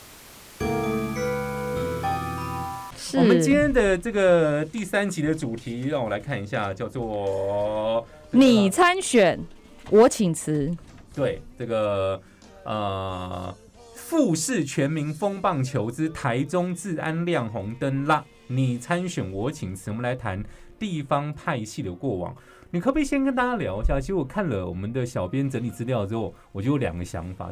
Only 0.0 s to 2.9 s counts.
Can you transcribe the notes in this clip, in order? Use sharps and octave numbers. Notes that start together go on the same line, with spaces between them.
C#2 A2 A#3 D6 G#6 D7
A3 D#6 D7
B4 F6 B6 C#7
F2 B2 E3 E6
G5 D6 D#6 A6
B5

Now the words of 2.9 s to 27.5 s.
是我们今天的这个第三集的主题，让我来看一下，叫做你参选，我请辞。对这个呃富士全民风棒球之台中治安亮红灯啦！你参选我请辞，我们来谈地方派系的过往。你可不可以先跟大家聊一下？其实我看了我们的小编整理资料之后，我就有两个想法。